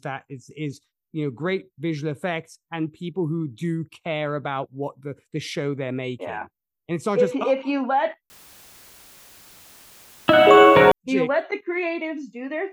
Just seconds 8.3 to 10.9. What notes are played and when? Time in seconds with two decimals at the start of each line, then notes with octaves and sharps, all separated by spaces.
10.29 E4 D#5 F#5
10.47 G#4 C#5 C#6
10.76 D3 F#3 A#4 C5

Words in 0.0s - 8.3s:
that is is you know great visual effects and people who do care about what the the show they're making. Yeah. And it's not If, just oh if you let